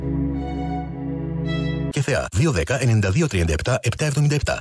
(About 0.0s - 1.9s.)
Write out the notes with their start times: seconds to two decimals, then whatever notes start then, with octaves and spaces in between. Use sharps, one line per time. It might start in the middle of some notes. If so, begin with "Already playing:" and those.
Already playing: C#2 C#3 E3
0.35 F#5
0.91 C#2 C#3 E3
1.46 E5